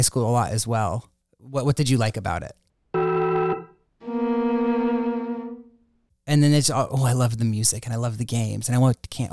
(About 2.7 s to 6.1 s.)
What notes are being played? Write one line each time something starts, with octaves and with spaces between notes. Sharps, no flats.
E3 F#4 A4 G5 B5 E6
A#3 B3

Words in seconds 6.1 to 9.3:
And then it's oh, oh I love the music and I love the games and I went to camp.